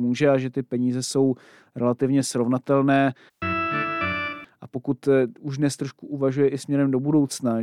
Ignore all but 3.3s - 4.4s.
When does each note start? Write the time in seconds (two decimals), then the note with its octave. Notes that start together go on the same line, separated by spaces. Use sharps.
3.42 F#2 E4 E5
3.71 D3 A3 D4
4.01 F#2 D4 D5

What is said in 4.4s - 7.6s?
a pokud eh, už dnes trošku uvažuje i směrem do budoucna,